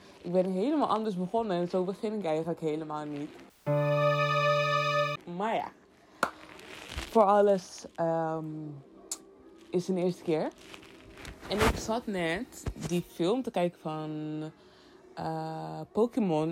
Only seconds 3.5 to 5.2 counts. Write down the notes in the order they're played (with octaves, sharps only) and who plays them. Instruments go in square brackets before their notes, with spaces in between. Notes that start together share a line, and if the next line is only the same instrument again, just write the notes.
[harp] D3 [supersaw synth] D5 D#6